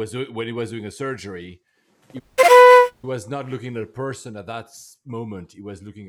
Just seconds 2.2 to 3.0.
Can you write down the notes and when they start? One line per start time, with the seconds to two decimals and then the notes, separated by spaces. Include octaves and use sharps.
2.38 C5
2.44 F5
2.49 B4